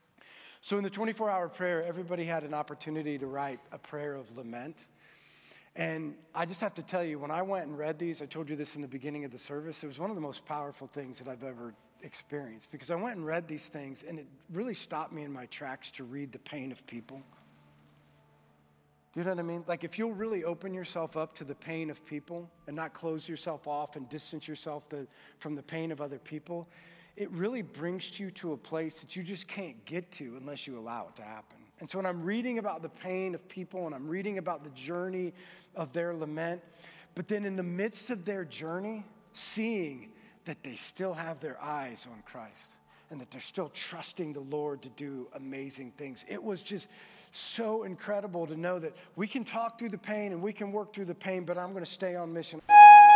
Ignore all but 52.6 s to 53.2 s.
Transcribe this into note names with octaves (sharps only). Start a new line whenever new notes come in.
G#5